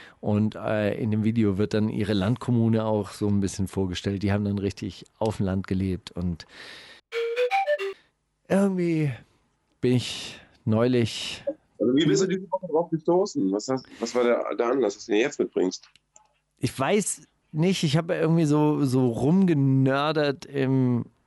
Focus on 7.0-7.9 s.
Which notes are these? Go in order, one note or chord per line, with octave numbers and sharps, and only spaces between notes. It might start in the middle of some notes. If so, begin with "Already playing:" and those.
A#4
B4
G5
D5
G4